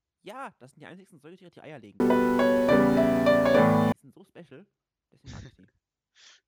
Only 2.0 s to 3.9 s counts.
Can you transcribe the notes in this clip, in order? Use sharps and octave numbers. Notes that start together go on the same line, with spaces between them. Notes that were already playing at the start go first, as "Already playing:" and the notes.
Already playing: B2 G3 B3 A4
B4
C#5
E2 C#3 G3 B3 D5
E5
D5
C#5
A2 E3 B3 D5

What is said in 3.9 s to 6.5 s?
Die sind so special. Deswegen mag ich die.